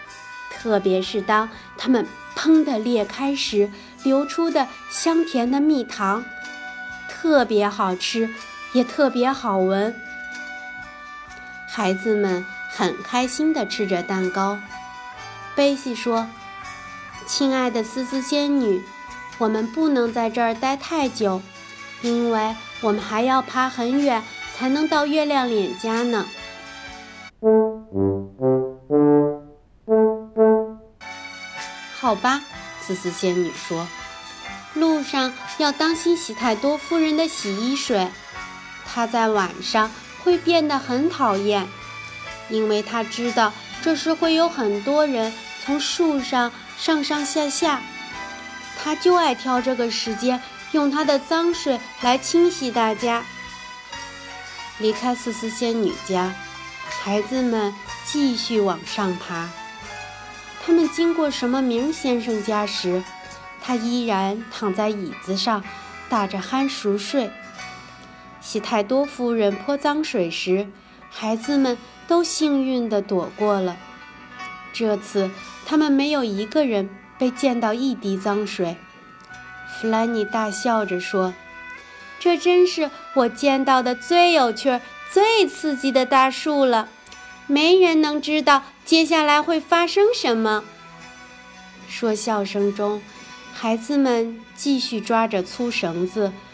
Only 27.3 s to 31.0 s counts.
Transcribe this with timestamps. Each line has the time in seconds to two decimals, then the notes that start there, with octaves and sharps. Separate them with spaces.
27.44 A3
27.93 G2
28.41 C3
28.91 D3
29.89 A3
30.37 A3